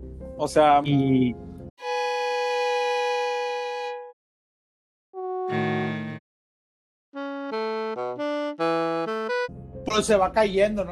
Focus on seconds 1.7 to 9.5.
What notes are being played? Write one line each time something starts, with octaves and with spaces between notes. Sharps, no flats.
B4 G#5
F#4
A2 D#3
C#4
A3
B2
D4
E3
A3
B4